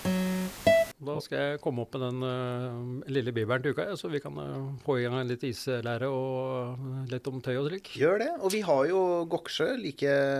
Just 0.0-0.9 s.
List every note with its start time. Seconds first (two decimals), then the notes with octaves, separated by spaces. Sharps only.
0.05 F#3
0.67 E5